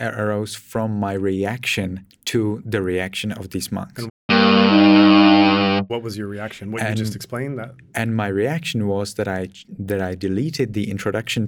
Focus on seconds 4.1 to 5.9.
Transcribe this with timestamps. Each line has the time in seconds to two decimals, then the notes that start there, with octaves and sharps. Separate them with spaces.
4.30 G2 A#3
4.71 D#4